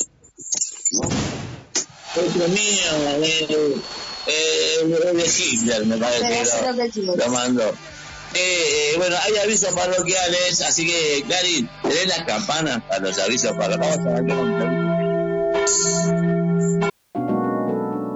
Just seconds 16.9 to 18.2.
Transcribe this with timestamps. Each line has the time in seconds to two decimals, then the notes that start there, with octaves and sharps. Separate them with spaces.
17.15 B2 B3 C#4 D4 F#4 F5
17.28 F#3 G#3 A#3 B3 D#4 F#4
17.44 C#4
17.67 F#3 B3 A4 B4
17.92 D4